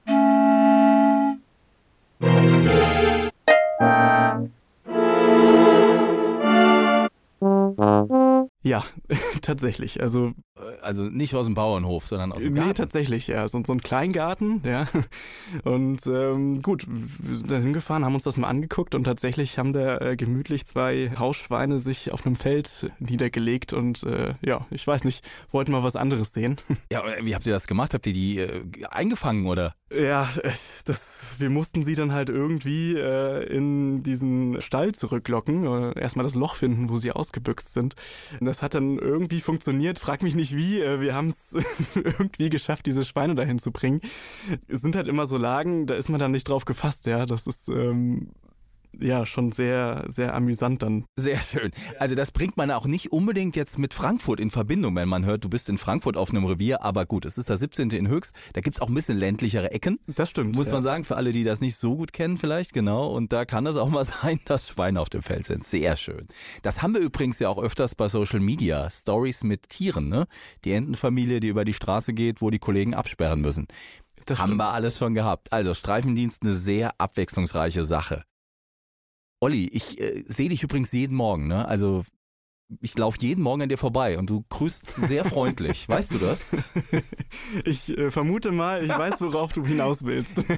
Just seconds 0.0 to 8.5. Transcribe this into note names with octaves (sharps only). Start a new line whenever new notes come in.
A3 C#4
B2 E3 A#4 C5
D#2 G#4 A4 F5 G5
D#5 F5
A#2 A3 A#3 C#4 D#4 G5
F3 A#3 E4 G#4 A4
A3 D4 F#4 D5 F5
G3
G#2
C4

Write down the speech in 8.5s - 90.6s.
Ja, tatsächlich. Also also nicht aus dem Bauernhof, sondern aus dem Garten. Nee, tatsächlich, ja. So, so ein Kleingarten, ja. Und ähm, gut, wir sind da hingefahren, haben uns das mal angeguckt und tatsächlich haben da äh, gemütlich zwei Hausschweine sich auf einem Feld niedergelegt und äh, ja, ich weiß nicht, wollten mal was anderes sehen. Ja, wie habt ihr das gemacht? Habt ihr die äh, eingefangen oder? Ja, das, wir mussten sie dann halt irgendwie äh, in diesen Stall zurücklocken, äh, erstmal das Loch finden, wo sie ausgebüxt sind. Das hat dann irgendwie funktioniert, frag mich nicht wie, äh, wir haben es irgendwie geschafft, diese Schweine dahin zu bringen. Es sind halt immer so Lagen, da ist man dann nicht drauf gefasst, ja, das ist ähm, ja schon sehr, sehr amüsant dann. Sehr schön. Also das bringt man auch nicht unbedingt jetzt mit Frankfurt in Verbindung, wenn man hört, du bist in Frankfurt auf einem Revier, aber gut, es ist der 17. in Höchst, da gibt's auch ein bisschen ländlichere Ecken. Das stimmt. Muss ja. man sagen, für alle, die das nicht so gut kennen vielleicht, genau. Und da kann es auch mal sein, dass Schweine auf dem Feld sind. Sehr schön. Das haben wir übrigens ja auch öfters bei Social Media. Stories mit Tieren, ne? Die Entenfamilie, die über die Straße geht, wo die Kollegen absperren müssen. Das haben stimmt. wir alles schon gehabt. Also Streifendienst eine sehr abwechslungsreiche Sache. Olli, ich äh, sehe dich übrigens jeden Morgen, ne? Also ich laufe jeden Morgen an dir vorbei und du grüßt sehr freundlich. weißt du das? Ich äh, vermute mal, ich weiß, worauf du hinaus willst.